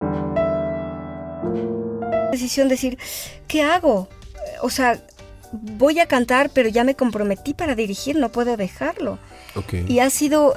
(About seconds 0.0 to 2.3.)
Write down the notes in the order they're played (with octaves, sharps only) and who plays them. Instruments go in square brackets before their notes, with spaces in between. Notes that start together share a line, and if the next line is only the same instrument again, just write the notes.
[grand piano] E2 D3 G3
E5
A2 F3 A#3
F5
E5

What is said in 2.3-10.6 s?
decisión decir, ¿qué hago? O sea, voy a cantar, pero ya me comprometí para dirigir, no puedo dejarlo. Y ha sido,